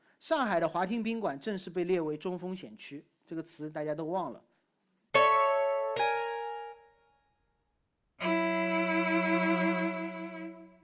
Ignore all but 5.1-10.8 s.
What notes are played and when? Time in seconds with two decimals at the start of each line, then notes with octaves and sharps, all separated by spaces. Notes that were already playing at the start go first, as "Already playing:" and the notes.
5.14 A4 C#5 E5
5.96 A#4 G#5
8.20 F#3 E4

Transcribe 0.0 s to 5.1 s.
上海的华亭宾馆正式被列为中风险区，这个词大家都忘了，